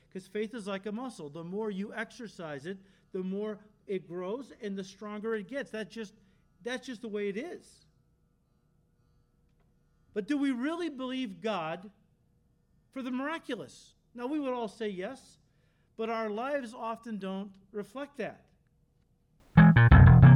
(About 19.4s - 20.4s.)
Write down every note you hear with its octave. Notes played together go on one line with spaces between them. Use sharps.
E3 G#3
A#2
F#1 B1 F2 C3
E1
C3 E3 A3 A#3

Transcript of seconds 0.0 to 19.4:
Because faith is like a muscle. The more you exercise it, the more it grows and the stronger it gets. That just, that's just the way it is. But do we really believe God for the miraculous? Now, we would all say yes, but our lives often don't reflect that.